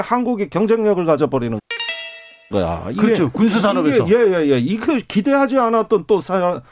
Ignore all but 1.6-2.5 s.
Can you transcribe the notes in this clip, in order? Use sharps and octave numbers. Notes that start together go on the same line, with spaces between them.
A#4
A#5
E5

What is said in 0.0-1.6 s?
한국이 경쟁력을 가져버리는